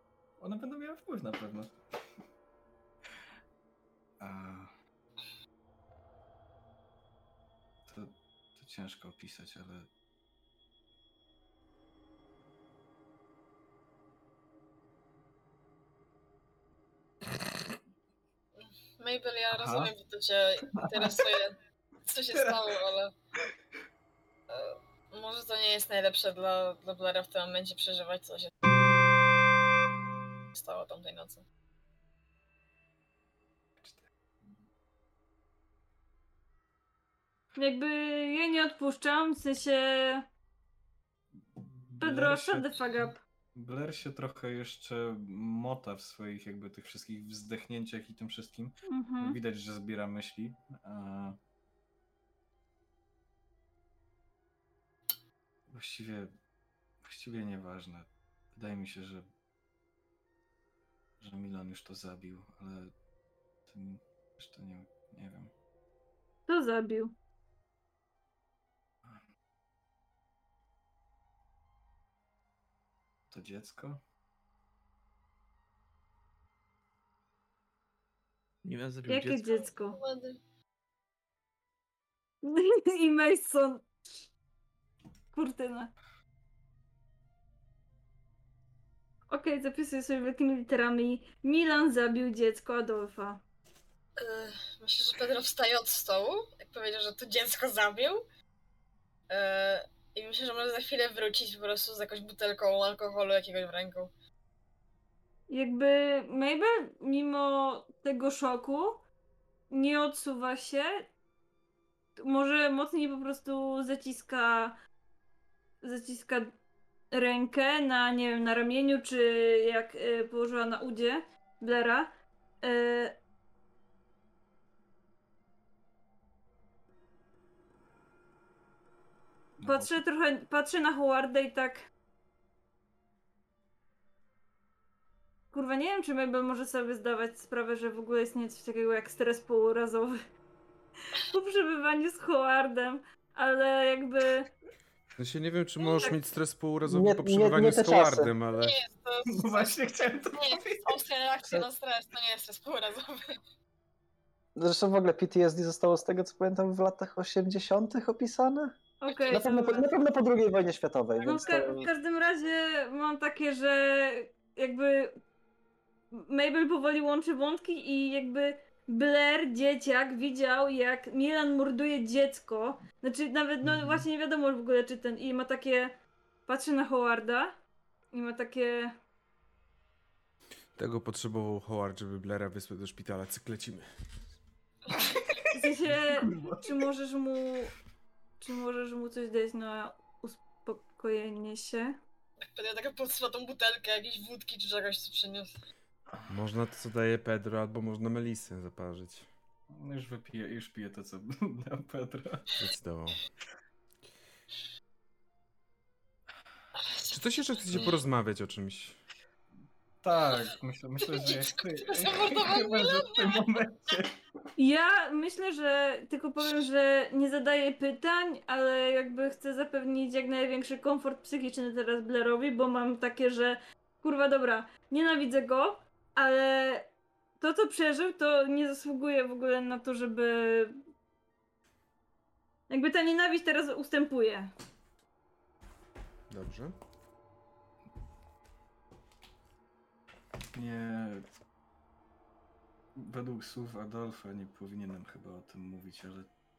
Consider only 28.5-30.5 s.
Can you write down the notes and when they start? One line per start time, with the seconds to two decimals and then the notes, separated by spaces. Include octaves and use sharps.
28.63 B2 G3 C5 D6